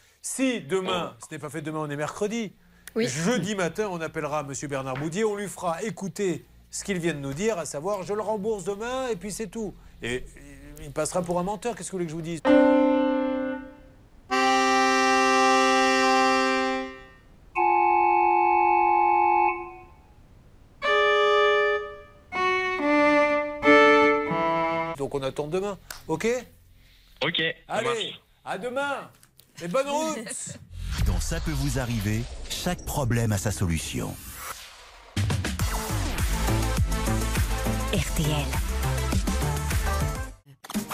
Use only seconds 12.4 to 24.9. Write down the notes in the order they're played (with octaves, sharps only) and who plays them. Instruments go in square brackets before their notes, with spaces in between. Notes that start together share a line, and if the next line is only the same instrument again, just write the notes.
[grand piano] C4 D4
[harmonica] C4 G4
[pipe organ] F4 F#5 G#5 A5
[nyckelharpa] G#4 D5
[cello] F#4
D4
D4 A4
E3